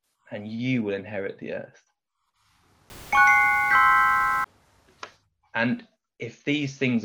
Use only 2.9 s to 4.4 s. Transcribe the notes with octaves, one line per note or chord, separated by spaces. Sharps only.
G#5 C#6 F#6 C#7
C7
C6 E6 G6 B6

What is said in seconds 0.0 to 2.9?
and you will inherit the earth.